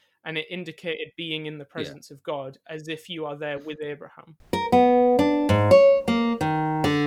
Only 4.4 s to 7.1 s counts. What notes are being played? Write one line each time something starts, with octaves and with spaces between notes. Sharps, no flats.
A#4
B3
D4
G#2
C#5
A#3
D#3
D3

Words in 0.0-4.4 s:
And it indicated being in the presence of God as if you are there with Abraham.